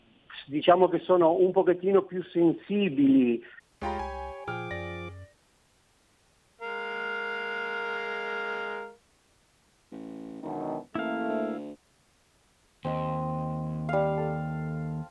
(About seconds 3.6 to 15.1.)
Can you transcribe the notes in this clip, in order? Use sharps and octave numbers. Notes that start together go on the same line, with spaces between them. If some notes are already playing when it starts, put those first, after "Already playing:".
D2 G#3 F4 G4 C#5 G5 A#5 B5
C2 G#5
A#2 F3 G#4 G5 D6 F6
F#2 D5 A#6
G#3 A#4 F5
A1
E1 F#2 B2 D#3
A1 A3 A#3 E4 F5
D2
D#2 C4 D#5
G3 F5
A4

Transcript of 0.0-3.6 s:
diciamo che sono un pochettino più sensibili